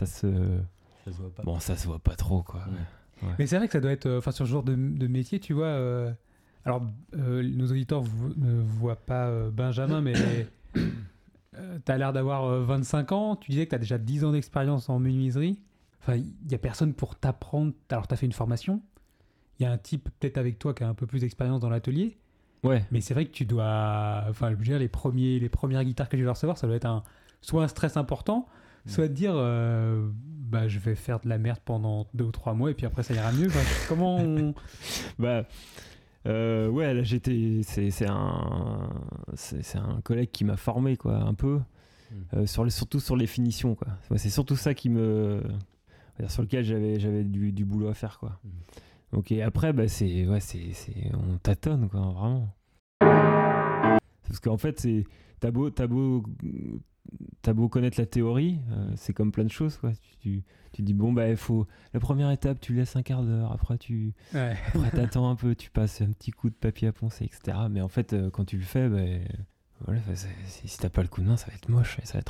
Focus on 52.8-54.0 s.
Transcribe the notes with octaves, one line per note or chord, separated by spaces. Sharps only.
A1 G#2 D#3 G#3 D#4
A2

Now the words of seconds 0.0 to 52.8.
se Ça se voit pas. bon ça se voit pas trop quoi Ouais. Mais c'est vrai que ça doit être, euh, enfin, sur ce genre de, de métier, tu vois. euh, alors, euh, nos auditeurs vo- ne voient pas euh, Benjamin, mais euh, t'as l'air d'avoir euh, 25 ans. Tu disais que t'as déjà 10 ans d'expérience en menuiserie. Enfin, il y a personne pour t'apprendre. Alors, t'as fait une formation. Il y a un type peut-être avec toi qui a un peu plus d'expérience dans l'atelier. ouais Mais c'est vrai que tu dois. Enfin, je veux dire, les, premiers, les premières guitares que je vais recevoir, ça doit être un, soit un stress important, soit de dire euh, bah, je vais faire de la merde pendant deux ou trois mois et puis après ça ira mieux. Enfin, comment on. Bah, Euh, ouais, là j'étais. C'est c'est un, c'est un collègue qui m'a formé, quoi, un peu. Mm. Euh, sur les, surtout sur les finitions, quoi. C'est surtout ça qui me. Sur lequel j'avais j'avais du, du boulot à faire, quoi. Mm. Donc, et après, bah, c'est. Ouais, c'est. c'est- On tâtonne, quoi, vraiment.